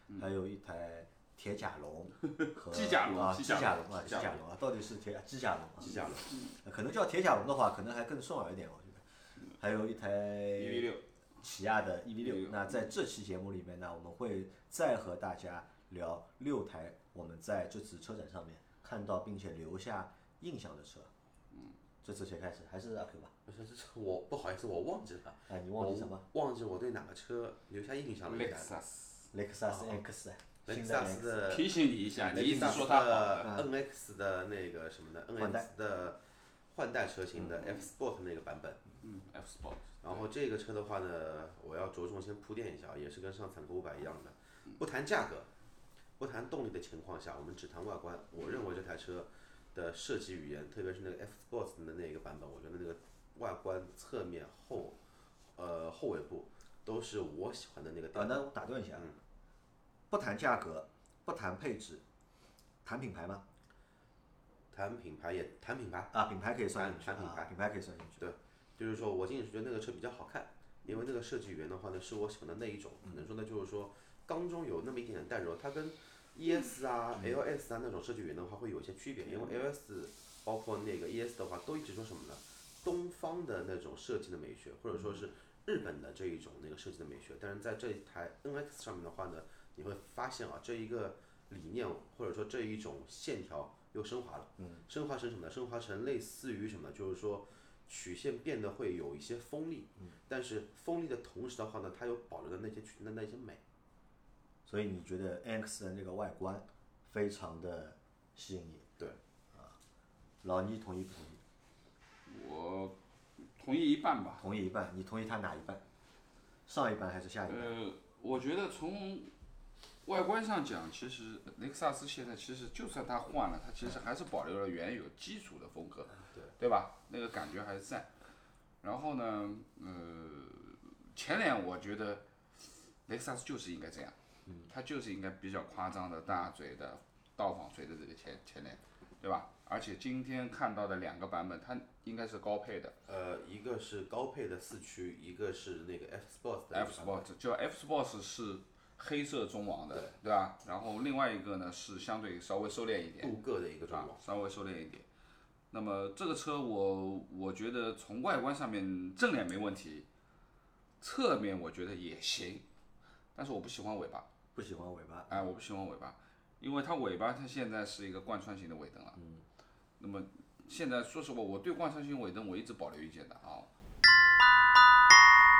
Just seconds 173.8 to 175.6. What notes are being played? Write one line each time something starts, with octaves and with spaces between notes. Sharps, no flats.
C6 F6 A6 B6
B5 D#6 F#6
B5 D#6 F#6
A#5 C#6 F#6 A#6 C7